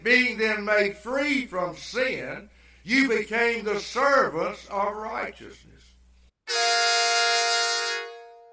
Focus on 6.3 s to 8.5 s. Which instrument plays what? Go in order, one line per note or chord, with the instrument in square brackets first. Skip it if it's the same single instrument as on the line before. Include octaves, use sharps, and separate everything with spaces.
[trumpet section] F#4 G#4 [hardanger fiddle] A#4 F5